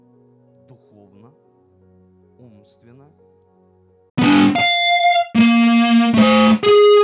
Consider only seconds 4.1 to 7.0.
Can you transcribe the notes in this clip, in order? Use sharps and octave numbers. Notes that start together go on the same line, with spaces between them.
B3 D4
F5
A#3
A3 C5
G#4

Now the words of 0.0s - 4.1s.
духовно, умственно–